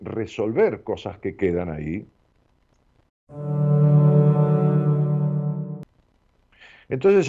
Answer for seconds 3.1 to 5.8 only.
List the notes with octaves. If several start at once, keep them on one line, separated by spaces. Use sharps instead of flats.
D3 D#3 F#3